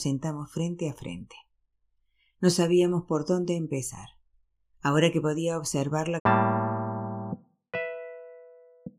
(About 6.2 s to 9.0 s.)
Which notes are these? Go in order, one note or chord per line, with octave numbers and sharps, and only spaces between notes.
A2 G3 A#3 A5
B4 E5